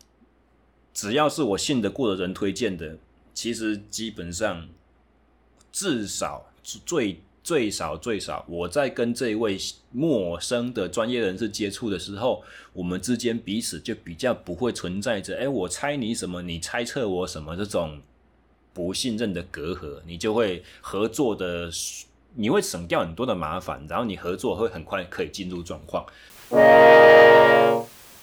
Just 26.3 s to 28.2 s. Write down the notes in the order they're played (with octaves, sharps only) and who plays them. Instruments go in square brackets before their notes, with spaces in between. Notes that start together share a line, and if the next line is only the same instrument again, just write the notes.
[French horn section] A#2 C#3 A#3 [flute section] D#5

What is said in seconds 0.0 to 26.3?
只要是我信得过的人推荐的，其实基本上至少最最少最少，我在跟这位陌生的专业人士接触的时候，我们之间彼此就比较不会存在着，哎，我猜你什么，你猜测我什么这种。不信任的隔阂，你就会合作的，你会省掉很多的麻烦，然后你合作会很快可以进入状况。